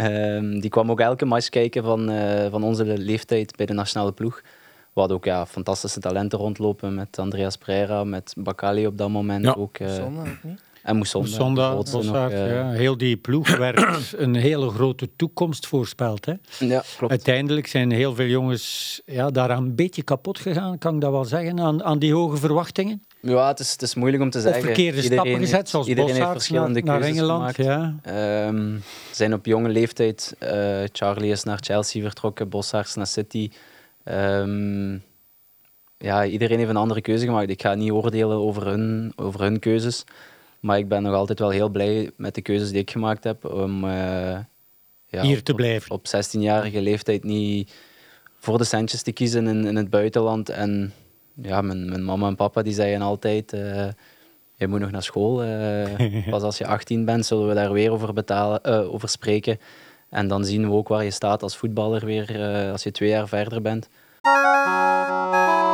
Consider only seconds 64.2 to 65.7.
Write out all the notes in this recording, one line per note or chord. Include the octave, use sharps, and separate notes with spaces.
C#4 A#5
G#5
F#5
G#5
F#3
F#3
G#5
E4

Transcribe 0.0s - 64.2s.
Ehm, die kwam ook elke match kijken van, eh, van onze leeftijd bij de nationale ploeg. We hadden ook ja, fantastische talenten rondlopen met Andreas Pereira, met Bakali op dat moment Ja. ook. eh, Zondag ook niet? en eh, ja. Heel die ploeg werd een hele grote toekomst voorspeld. Hè. ja, klopt. Uiteindelijk zijn heel veel jongens ja, daaraan een beetje kapot gegaan, kan ik dat wel zeggen, aan, aan die hoge verwachtingen. Ja, het is, het is moeilijk om te Of zeggen. verkeerde Iedereen stappen gezet, heeft- zoals Iedereen heeft naar, verschillende naar keuzes Engeland. gemaakt. Ja. Ehm, zijn op jonge leeftijd. eh, Charlie is naar Chelsea vertrokken, Bossaerts naar City. Ehm, ja, iedereen heeft een andere keuze gemaakt. Ik ga niet oordelen over hun, over hun keuzes. Maar ik ben nog altijd wel heel blij met de keuzes die ik gemaakt heb. Om eh, ja, Hier te op- blijven. Op 16-jarige leeftijd niet voor de centjes te kiezen in, in het buitenland. En ja, mijn, mijn mama en papa die zeiden altijd... eh, je moet nog naar school. eh, pas als je 18 bent, zullen we daar weer over, betalen, eh, over spreken. En dan zien we ook waar je staat als voetballer weer, als je twee jaar verder bent.